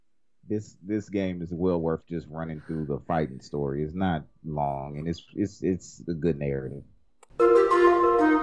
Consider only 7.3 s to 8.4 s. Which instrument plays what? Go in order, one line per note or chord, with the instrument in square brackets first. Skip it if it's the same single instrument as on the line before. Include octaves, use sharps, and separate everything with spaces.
[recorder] F4 [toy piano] A#4
[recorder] G4 [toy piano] A#4
[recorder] F4 [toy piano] C6
[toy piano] F5
A#4
[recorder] D#4 [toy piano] F5